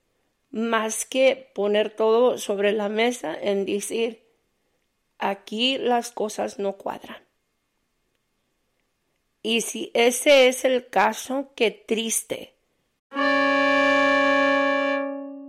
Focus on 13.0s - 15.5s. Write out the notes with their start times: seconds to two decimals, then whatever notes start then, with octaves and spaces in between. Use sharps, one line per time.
13.14 C#4 D5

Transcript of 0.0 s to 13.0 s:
más que poner todo sobre la mesa en decir, aquí las cosas no cuadran. Y si ese es el caso, qué triste,